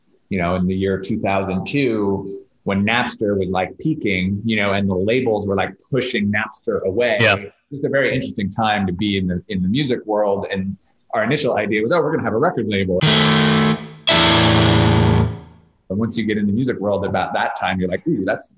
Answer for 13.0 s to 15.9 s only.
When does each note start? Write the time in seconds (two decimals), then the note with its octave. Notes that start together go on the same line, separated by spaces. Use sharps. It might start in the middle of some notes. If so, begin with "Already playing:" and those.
13.03 D#3 A3
14.09 E2 A2 F3 D4 E4 E5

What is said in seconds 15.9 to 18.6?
And once you get in the music world about that time, you're like, ooh, that's